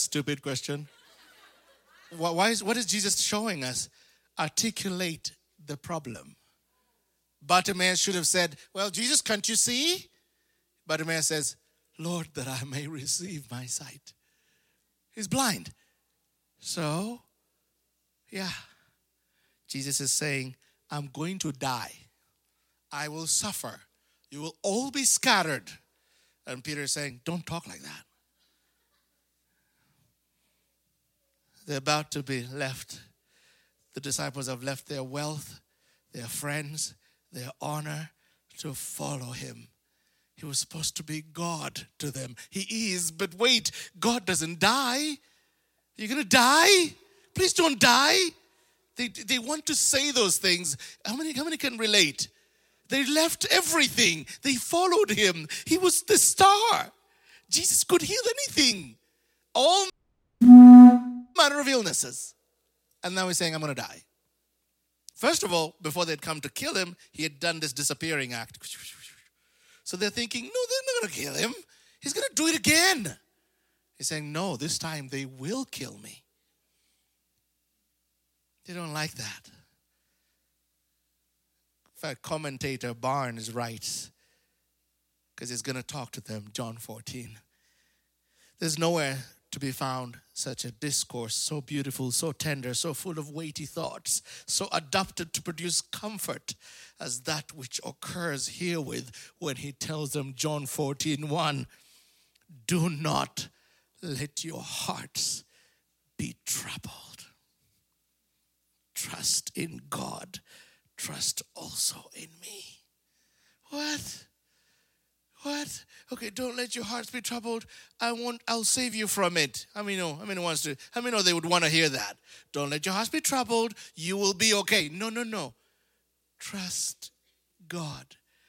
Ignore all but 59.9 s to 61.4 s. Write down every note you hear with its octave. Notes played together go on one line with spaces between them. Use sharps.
A#3
B3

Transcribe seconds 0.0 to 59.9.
stupid question. Why is, what is Jesus showing us? Articulate the problem. Bartimaeus should have said, Well, Jesus, can't you see? Bartimaeus says, Lord, that I may receive my sight. He's blind. So, yeah. Jesus is saying, I'm going to die. I will suffer. You will all be scattered. And Peter is saying, Don't talk like that. They're about to be left. The disciples have left their wealth, their friends, their honor to follow him. He was supposed to be God to them. He is, but wait, God doesn't die. You're going to die? Please don't die. They, they want to say those things. How many, how many can relate? They left everything. They followed him. He was the star. Jesus could heal anything, all